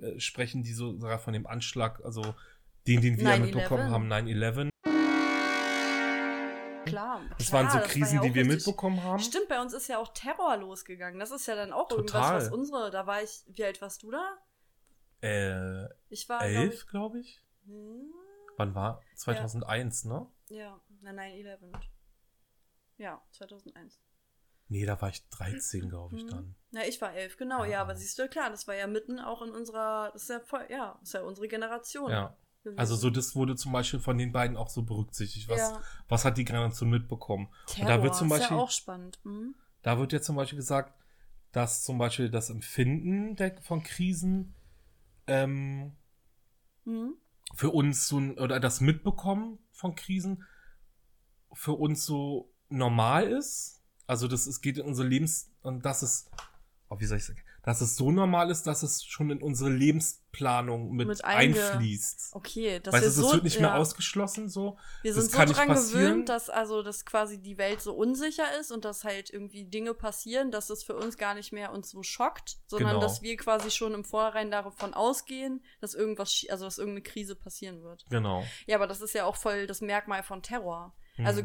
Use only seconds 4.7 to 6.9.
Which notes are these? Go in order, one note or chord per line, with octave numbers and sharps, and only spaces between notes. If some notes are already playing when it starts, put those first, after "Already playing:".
G3 A#3 C#4 D#4 F#4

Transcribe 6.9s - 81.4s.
Klar, Das klar, waren so das war Krisen, ja die wir richtig- mitbekommen haben. Stimmt, bei uns ist ja auch Terror losgegangen. Das ist ja dann auch Total. irgendwas, was unsere, da war ich, wie alt warst du da? Äh, Ich war, elf, glaube ich. ich, hm, Wann war? 2001, ne? ja, na 9-11. Ja, 2001. Nee, da war ich 13, glaube ich Mhm. dann. Na, ich war elf, genau, Ah. ja, aber siehst du, klar, das war ja mitten auch in unserer, das ist ja voll, ja, das ist ja unsere Generation. Ja. gewesen. Also so, das wurde zum Beispiel von den beiden auch so berücksichtigt. Was, Ja. was hat die Generation mitbekommen? Terror, und da wird zum ist Beispiel, ja auch spannend. Mhm. da wird ja zum Beispiel gesagt, dass zum Beispiel das Empfinden der, von Krisen ähm, Mhm. für uns so oder das Mitbekommen von Krisen für uns so normal ist. Also das es geht in unsere Lebens und das ist oh, wie soll ich sagen, dass es so normal ist, dass es schon in unsere Lebensplanung mit, Mit einfließt. Okay, dass weißt wir du, es so, wird nicht mehr ja. ausgeschlossen so. Wir das sind so dran gewöhnt, dass also dass quasi die Welt so unsicher ist und dass halt irgendwie Dinge passieren, dass es für uns gar nicht mehr uns so schockt, sondern Genau. dass wir quasi schon im Vorhinein davon ausgehen, dass irgendwas, also dass irgendeine Krise passieren wird. Genau. Ja, aber das ist ja auch voll das Merkmal von Terror. Also Mhm.